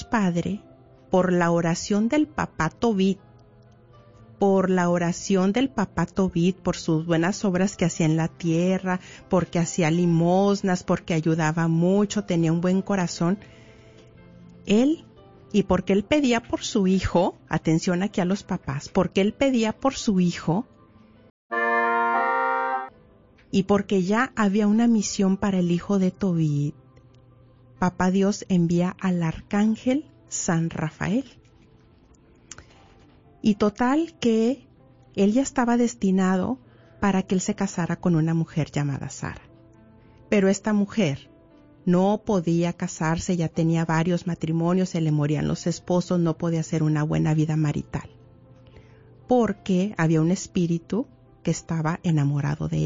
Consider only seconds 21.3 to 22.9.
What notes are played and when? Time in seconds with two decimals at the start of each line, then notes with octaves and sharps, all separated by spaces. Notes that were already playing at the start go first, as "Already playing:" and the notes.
21.51 A#3 F4 D5
21.83 A#4
22.13 C4 G4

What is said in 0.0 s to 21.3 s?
Padre, por la oración del papá Tobit, por la oración del papá Tobit, por sus buenas obras que hacía en la tierra, porque hacía limosnas, porque ayudaba mucho, tenía un buen corazón, él, y porque él pedía por su hijo, atención aquí a los papás, porque él pedía por su hijo,